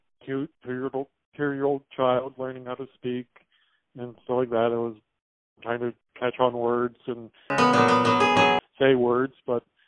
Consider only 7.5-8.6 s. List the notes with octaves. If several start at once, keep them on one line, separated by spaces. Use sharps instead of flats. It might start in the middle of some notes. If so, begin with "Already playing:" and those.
Already playing: C#3 G#3
B3
A#2 F#3 B3
B3
B2 F#3 B3
G#4
B2 F#3 G#4